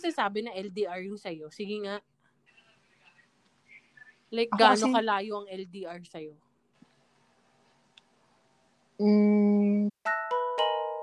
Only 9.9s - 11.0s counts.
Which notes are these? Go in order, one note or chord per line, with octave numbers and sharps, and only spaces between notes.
E5 A5 E6 F#6 A#6
B4 B5
A#4 D#5 G#5 A#5 C6 F#7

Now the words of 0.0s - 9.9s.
masasabi na LDR yung sa'yo? Sige nga. Like, Ako gaano kasi- kalayo ang LDR sa'yo? Mm,